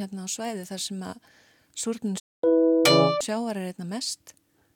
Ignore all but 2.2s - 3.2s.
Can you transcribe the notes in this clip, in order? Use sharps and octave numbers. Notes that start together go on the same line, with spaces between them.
E4 B4
C#3 E3 D5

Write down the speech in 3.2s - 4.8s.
sjáar er einna mest